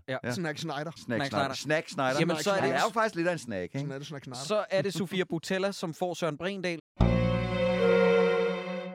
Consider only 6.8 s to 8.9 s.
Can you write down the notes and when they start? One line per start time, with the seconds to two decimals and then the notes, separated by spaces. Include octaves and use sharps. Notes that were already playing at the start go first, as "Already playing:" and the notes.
7.01 A#1 F#3 C5
7.79 A#4